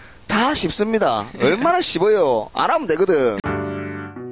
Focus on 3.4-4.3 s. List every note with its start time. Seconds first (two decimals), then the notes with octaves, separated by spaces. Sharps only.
3.44 G2 D3 F#3 A3 D4
4.16 B2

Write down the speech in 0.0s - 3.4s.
다 쉽습니다. 얼마나 쉽어요. 안 하면 되거든.